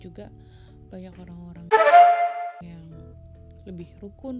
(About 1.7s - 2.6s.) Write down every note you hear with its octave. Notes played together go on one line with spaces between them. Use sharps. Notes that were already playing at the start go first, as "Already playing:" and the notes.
A4
E5
D5
F5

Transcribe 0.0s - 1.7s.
juga. Banyak orang-orang